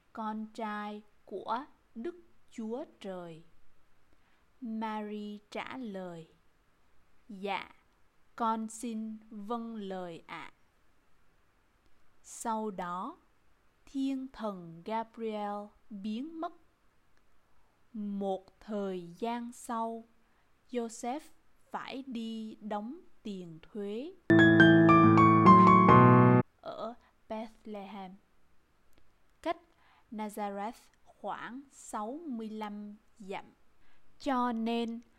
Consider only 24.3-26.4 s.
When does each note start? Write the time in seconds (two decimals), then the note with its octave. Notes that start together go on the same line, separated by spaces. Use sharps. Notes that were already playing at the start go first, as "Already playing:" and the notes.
Already playing: A2 E3 A6
24.39 G#6
24.60 E3 G6
24.89 D6
25.03 A2
25.17 C#6
25.45 F#3 C6
25.67 C#6
25.89 B2 C6